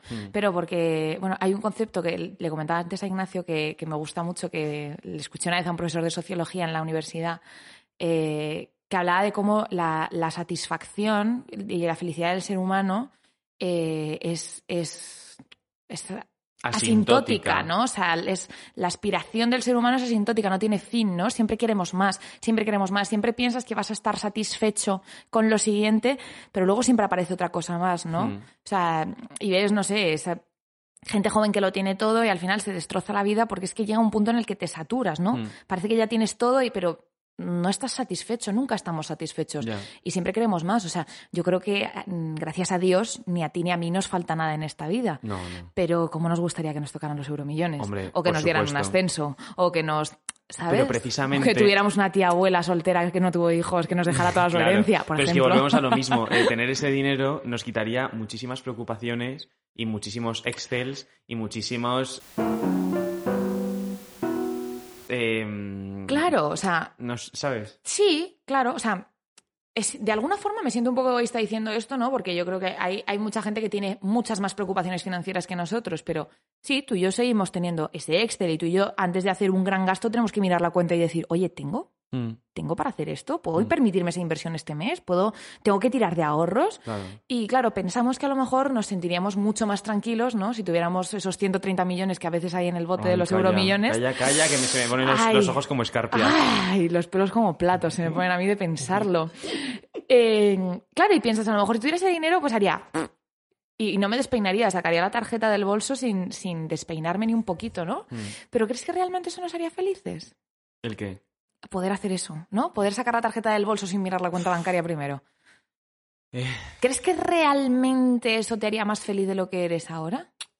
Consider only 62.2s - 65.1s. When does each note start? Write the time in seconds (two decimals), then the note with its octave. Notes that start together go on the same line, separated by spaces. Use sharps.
62.38 A3 E4 F#4 A#4 F5
62.62 F#3 C#4 D#4 F#4
62.93 F4 D5
63.26 G3 B3 F#4 B4 C5
64.22 B3 E4 F#4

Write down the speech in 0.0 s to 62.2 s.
Mm. Pero porque, bueno, hay un concepto que le comentaba antes a Ignacio que, que me gusta mucho, que le escuché una vez a un profesor de sociología en la universidad, eh, que hablaba de cómo la, la satisfacción y la felicidad del ser humano eh, es, es, es asintótica, ¿no? O sea, es, la aspiración del ser humano es asintótica, no tiene fin, ¿no? Siempre queremos más, siempre queremos más, siempre piensas que vas a estar satisfecho con lo siguiente, pero luego siempre aparece otra cosa más, ¿no? Mm. O sea, y ves, no sé, esa gente joven que lo tiene todo y al final se destroza la vida porque es que llega un punto en el que te saturas, ¿no? Mm. Parece que ya tienes todo y pero no estás satisfecho, nunca estamos satisfechos Ya. y siempre queremos más. O sea, yo creo que mm, gracias a Dios ni a ti ni a mí nos falta nada en esta vida. No, no. Pero cómo nos gustaría que nos tocaran los euromillones Hombre, o que nos dieran un supuesto. ascenso o que nos ¿sabes? Pero precisamente- que tuviéramos una tía abuela soltera que no tuvo hijos, que nos dejara toda su Claro. herencia, por Pero ejemplo. es que volvemos a lo mismo. Eh, tener ese dinero nos quitaría muchísimas preocupaciones y muchísimos excels y muchísimos...